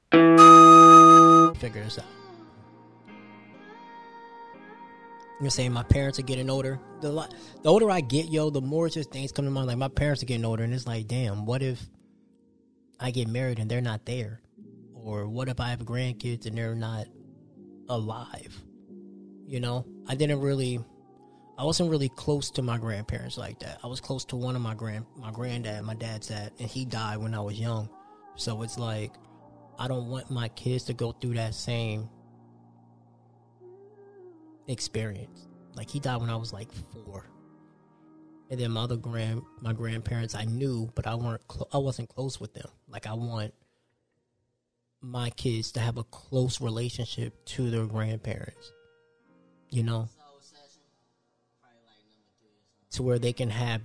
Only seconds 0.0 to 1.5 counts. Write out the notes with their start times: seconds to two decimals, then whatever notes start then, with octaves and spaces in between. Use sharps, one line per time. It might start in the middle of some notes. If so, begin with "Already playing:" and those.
0.14 E3
0.38 D#6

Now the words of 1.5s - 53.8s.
figure this out. You're saying my parents are getting older. The the older I get, yo, the more just things come to mind. Like my parents are getting older, and it's like, damn, what if I get married and they're not there, or what if I have grandkids and they're not alive? You know, I didn't really, I wasn't really close to my grandparents like that. I was close to one of my grand, my granddad, my dad's dad, and he died when I was young. So it's like, I don't want my kids to go through that same experience. Like he died when I was like four, and then my other grand, my grandparents I knew, but I weren't, clo- I wasn't close with them. Like I want my kids to have a close relationship to their grandparents. You know, to where they can have